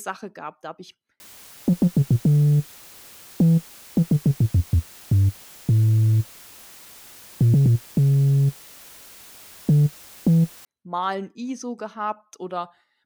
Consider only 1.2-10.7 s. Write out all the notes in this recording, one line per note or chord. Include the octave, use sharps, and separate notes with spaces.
F3
F3
C#3
A#2
D3
E3
E3
D3
C#3
A2
F2
E2
G2
A2
A#2
C#3
A#2
C#3
D3
E3